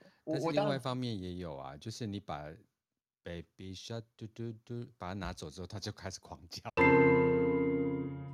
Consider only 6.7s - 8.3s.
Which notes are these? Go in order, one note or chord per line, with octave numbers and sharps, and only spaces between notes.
F2 C#3 A#4 C5 A5 B5 C7 E7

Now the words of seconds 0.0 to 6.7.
但是另外一方面也有啊，就是你把 baby shark 嘟嘟嘟把它拿走之后，他就开始狂叫。